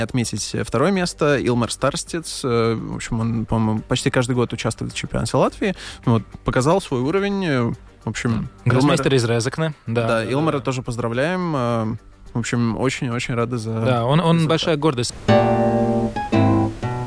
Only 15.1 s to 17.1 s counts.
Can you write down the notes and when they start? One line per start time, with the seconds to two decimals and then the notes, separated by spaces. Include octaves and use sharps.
15.28 A#2 A3 A#3 G4 D5 F#5
16.16 G#5
16.32 D#2 G#2 C4 E4 C5
16.83 B2